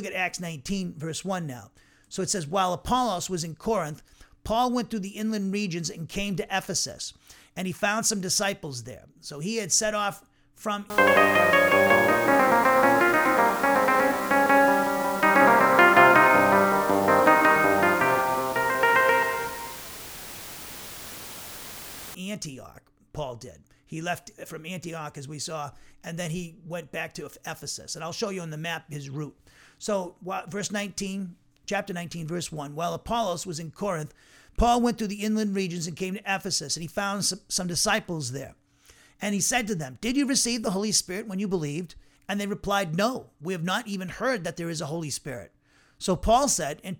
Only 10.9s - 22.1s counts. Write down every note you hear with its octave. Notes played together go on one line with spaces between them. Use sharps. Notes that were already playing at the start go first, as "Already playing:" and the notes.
Already playing: G#3
G2 C5
C#5
G2 D#5
F3 D#5
G2 C#5
G2 C#5
A#2 C#5
A#2 D#4
G3 C#4
C4
A#2
A#3
A#2 C4
A#2 C#4
A#2 F4
D#4
A#2
C4
G3 A#3
G3
C#4
G#2 C4
C4
G3
C#4
G3
G#2 C#4
G3 C#4
G3
G3
G3
G3 D#4
C#4
C3
A#3
G3 C4
G3 F4
C3 F4
C3 D#4
G2
G3
D#3
G2
D#3 C4
D#3 D#4
G3 D#4
G2
F3 F4
C3 G4
C3
C3
C3 A#4
C3 C5
A#4
C3 C5
C3 A#4